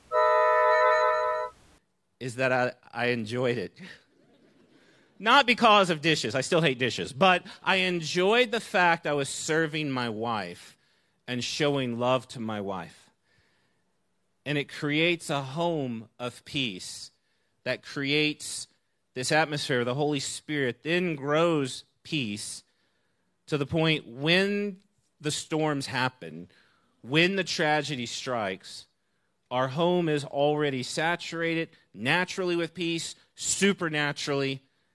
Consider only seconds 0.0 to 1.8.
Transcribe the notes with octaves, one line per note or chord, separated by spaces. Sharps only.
A4 B4 D#5 E6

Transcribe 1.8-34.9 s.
is that I, I enjoyed it. Not because of dishes, I still hate dishes, but I enjoyed the fact I was serving my wife and showing love to my wife and it creates a home of peace that creates this atmosphere. Of the Holy Spirit then grows peace to the point when the storms happen, when the tragedy strikes, our home is already saturated naturally with peace, supernaturally,